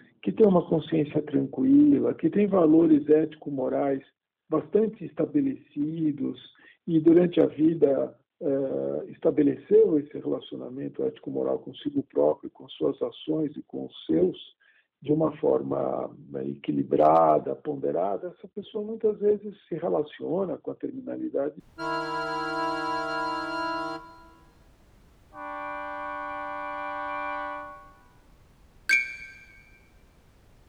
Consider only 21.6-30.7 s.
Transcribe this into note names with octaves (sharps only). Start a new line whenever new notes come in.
D#3 E4 F6
D4 G5 B5 C#6
G6 C#7 D7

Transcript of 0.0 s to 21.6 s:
que tem uma consciência tranquila, que tem valores ético-morais bastante estabelecidos e durante a vida uh, estabeleceu esse relacionamento ético-moral consigo próprio, com suas ações e com os seus, de uma forma né, equilibrada, ponderada, essa pessoa muitas vezes se relaciona com a terminalidade